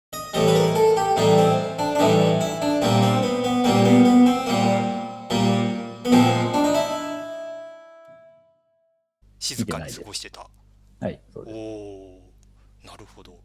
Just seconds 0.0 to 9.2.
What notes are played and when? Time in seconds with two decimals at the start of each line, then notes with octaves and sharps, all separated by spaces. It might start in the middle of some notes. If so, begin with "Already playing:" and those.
0.13 D#5
0.34 A2 E3 G3 D#5
0.48 B4
0.55 A#4
0.75 A4
0.97 G4
1.16 A2 E3 G3 D#4
1.38 C4
1.79 D4
1.95 D4
1.99 A2 E3 G3 D#4
2.41 E4
2.62 D4
2.82 A#2 G3 A#3 C4
3.02 C4
3.23 B3
3.44 B3
3.64 A#2 G3 A#3 C4
3.85 B3
4.05 B3
4.26 C4
4.46 A#2 G3 A#3
5.30 A#2 G3 A#3
6.05 B3
6.12 A#2 F3 G#3 C4
6.54 D4
6.64 D#4
6.74 E4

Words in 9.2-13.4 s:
静かに過ごしてた。はい、そうおです。おーなるほど。